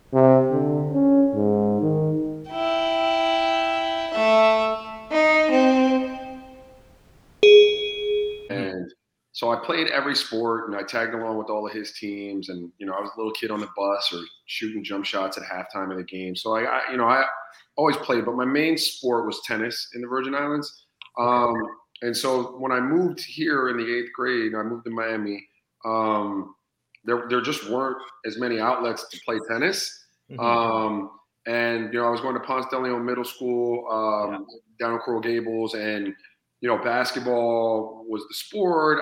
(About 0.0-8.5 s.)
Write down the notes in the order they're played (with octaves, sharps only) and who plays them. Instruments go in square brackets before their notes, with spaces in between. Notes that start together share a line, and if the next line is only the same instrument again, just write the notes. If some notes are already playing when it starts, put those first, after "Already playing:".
[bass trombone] C3
D3
C#4
G#2
D#3
[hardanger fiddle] E4 G5
A3 E5
[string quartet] D#4
C4
[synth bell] G#4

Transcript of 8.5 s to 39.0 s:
and. Mm so I played every sport and I tagged along with all of his teams. And, you know, I was a little kid on the bus or shooting jump shots at halftime of the game. So I, I you know, I always played, but my main sport was tennis in the Virgin Islands. Um, and so when I moved here in the eighth grade, I moved to Miami. Um, there, there just weren't as many outlets to play tennis. Mm-hmm. Um, and you know, I was going to Ponce de Leon Middle School um, yeah. down in Coral Gables, and you know, basketball was the sport.